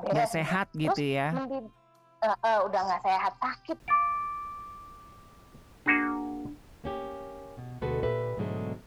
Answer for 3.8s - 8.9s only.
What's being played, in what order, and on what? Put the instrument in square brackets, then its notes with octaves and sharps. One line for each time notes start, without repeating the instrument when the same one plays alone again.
[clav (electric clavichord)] F5 [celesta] D6 A6 D7
[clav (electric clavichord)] A#3 F#4 G#4 [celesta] D4
[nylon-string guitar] A#3 C#4 G4
B2
D2 B2 G#3 F#4 A4 B4
A#2 G4 B4 E5
G#2 B2 D3 F#3 G#3 A3